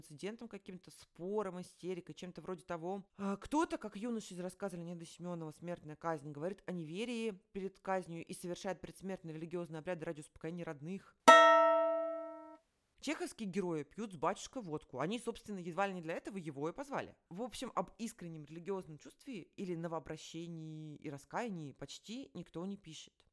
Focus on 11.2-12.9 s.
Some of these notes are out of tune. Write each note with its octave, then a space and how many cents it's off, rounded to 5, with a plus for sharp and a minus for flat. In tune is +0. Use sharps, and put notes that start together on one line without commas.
D#4 +0 E5 +0 A#5 +0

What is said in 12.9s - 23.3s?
Чеховские герои пьют с батюшкой водку. Они, собственно, едва ли не для этого его и позвали. В общем, об искреннем религиозном чувстве или новообращении и раскаянии почти никто не пишет.